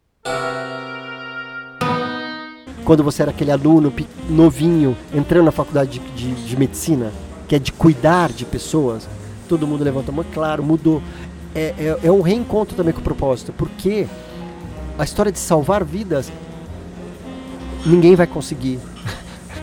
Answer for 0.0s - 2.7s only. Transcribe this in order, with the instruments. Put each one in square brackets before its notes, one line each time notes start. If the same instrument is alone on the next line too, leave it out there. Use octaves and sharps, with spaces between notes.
[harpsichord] C3 F#4 [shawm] A#4 [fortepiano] B4 E5
[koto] B3 [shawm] D#4